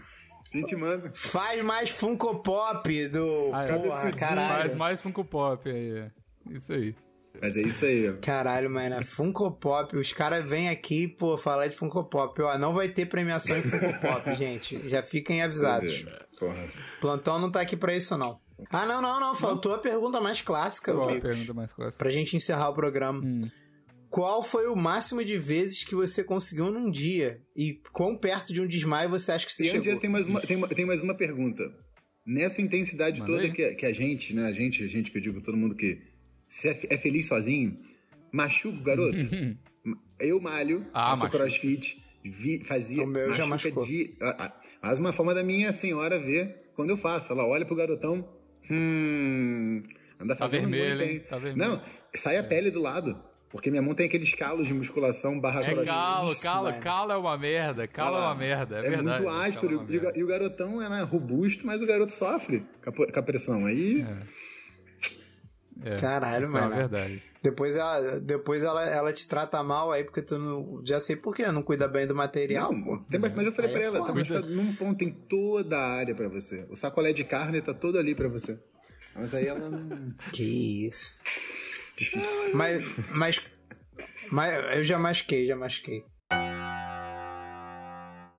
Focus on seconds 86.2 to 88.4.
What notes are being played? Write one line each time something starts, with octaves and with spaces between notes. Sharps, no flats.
F2 F#5 F#6 C#7 F#7